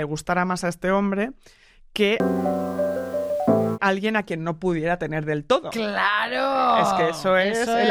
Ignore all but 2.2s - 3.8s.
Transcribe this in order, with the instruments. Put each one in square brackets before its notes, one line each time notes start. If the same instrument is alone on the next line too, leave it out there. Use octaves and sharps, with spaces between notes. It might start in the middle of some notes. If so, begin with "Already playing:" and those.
Already playing: [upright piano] F#2 F#3 C4 G4 B4
[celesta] G5
D5 F#5
D5
C5
D5
D5
F#5
[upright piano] A2 E3 A3 E4 G4 [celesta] C5 E5